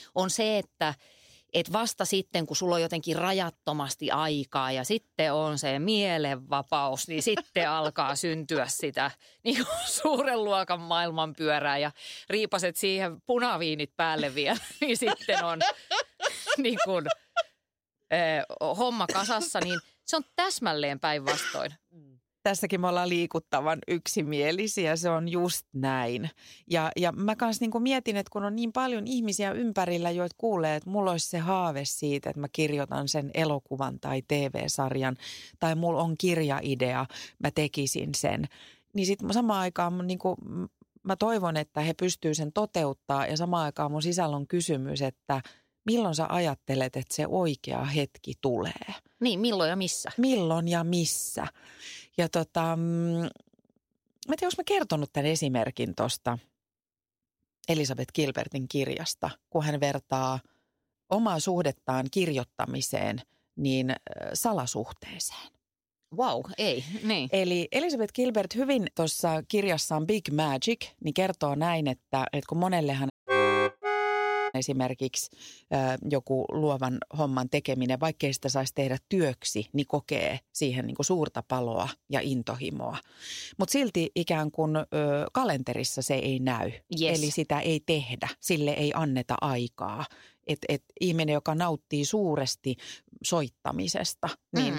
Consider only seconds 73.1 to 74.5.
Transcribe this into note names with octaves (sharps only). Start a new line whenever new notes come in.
G#2 G4 C5 C#6
G#4 F#5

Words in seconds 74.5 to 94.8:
esimerkiksi äh, joku luovan homman tekeminen, vaikkei sitä saisi tehdä työksi, niin kokee siihen niin kuin suurta paloa ja intohimoa. Mutta silti ikään kuin äh, kalenterissa se ei näy, Yes. eli sitä ei tehdä, sille ei anneta aikaa. Että et ihminen, joka nauttii suuresti soittamisesta, niin Mm.